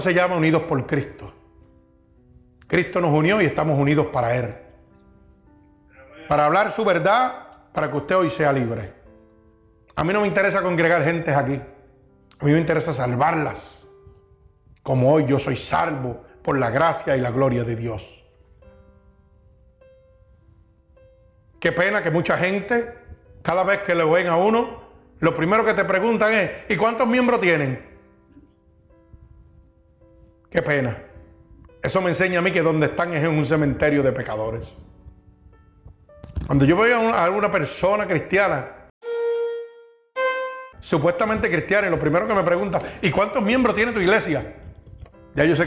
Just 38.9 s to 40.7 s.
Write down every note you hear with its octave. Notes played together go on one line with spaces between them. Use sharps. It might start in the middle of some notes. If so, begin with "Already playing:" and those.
A#4
C5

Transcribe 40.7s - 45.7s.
supuestamente cristiana, y lo primero que me pregunta, ¿y cuántos miembros tiene tu iglesia? Ya yo sé